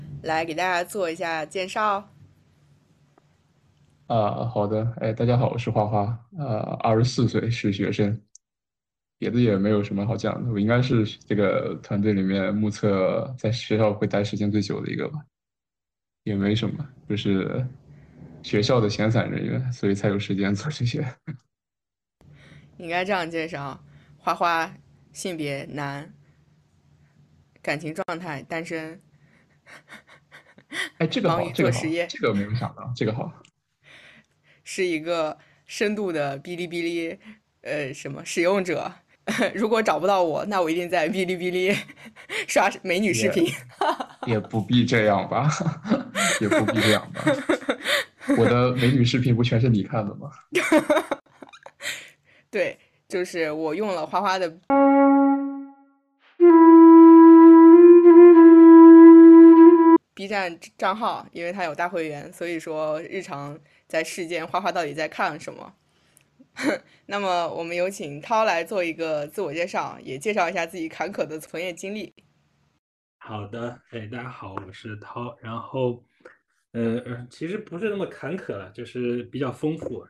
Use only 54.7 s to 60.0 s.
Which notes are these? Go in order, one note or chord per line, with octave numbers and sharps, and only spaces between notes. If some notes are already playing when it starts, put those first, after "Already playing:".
Already playing: C#4
F4
E4
F4
F4
E4
F4
E4
E4
F4
E4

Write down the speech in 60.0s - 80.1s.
B 站账号，因为它有大会员，所以说日常 在世间花花到底在看什么。那么我们有请涛来做一个自我介绍，也介绍一下自己坎坷的从业经历。好的，哎，大家好，我是涛。然后，呃，其实不是那么坎坷了，就是比较丰富。